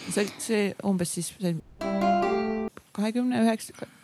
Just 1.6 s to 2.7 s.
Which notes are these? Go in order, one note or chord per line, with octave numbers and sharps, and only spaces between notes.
G3 E4
F4
A3 G4